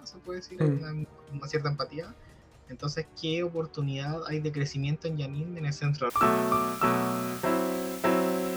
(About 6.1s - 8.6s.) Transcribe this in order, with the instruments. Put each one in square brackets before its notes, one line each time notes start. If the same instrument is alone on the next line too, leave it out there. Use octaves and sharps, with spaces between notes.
[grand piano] D6
B2 F#3 A3 E6
D6
B2 F#3 A3 E6
F#3 C4 E4
F#3 C4 E4